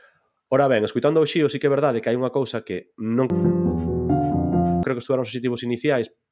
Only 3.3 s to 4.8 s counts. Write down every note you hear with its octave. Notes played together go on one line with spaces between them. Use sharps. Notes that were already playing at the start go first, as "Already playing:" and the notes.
Already playing: G2 F3
F3
E2
B2
D3 F5
F2
F3 F5